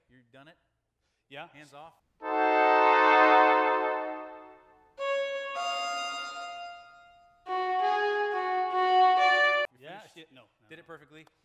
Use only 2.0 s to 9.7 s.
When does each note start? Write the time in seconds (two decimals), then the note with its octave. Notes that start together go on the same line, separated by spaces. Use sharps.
2.23 D#4 F#4 A4 C5 F#5
4.98 C#5
5.56 F5 D#6
7.48 F#4
7.82 G#4
8.32 F#4
8.72 F#4
9.19 D5